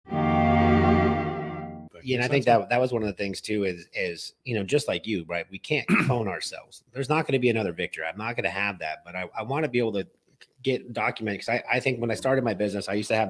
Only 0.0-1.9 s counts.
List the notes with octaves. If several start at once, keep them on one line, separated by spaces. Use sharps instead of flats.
F2 D#3 A#3 F#4 G4 F5